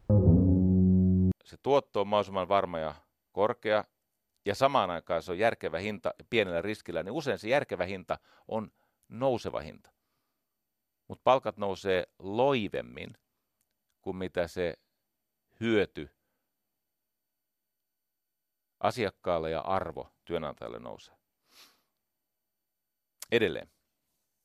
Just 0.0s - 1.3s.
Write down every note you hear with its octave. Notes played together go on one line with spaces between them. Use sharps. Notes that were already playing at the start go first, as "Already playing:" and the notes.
G#2
F#2
E2
F#2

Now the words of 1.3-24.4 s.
se tuotto on mahdollisimman varma ja korkea, ja samaan aikaan se on järkevä hinta pienellä riskillä, niin usein se järkevä hinta on nouseva hinta. Mutta palkat nousee loivemmin kuin mitä se hyöty asiakkaalle ja arvo työnantajalle nousee. Edelleen.